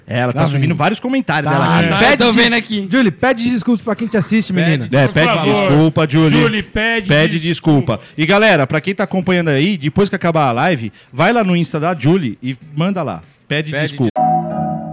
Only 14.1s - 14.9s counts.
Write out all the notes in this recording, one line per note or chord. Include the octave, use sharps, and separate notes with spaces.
F#2 E3 A3 C4 D#5 F#5
E2 D#3 F#3 A3